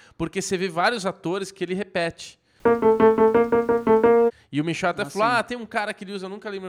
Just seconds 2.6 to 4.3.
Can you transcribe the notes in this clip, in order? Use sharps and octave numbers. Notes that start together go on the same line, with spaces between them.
A#3
A3
A3
A3
A#3
A#3
A#3
A3
A#3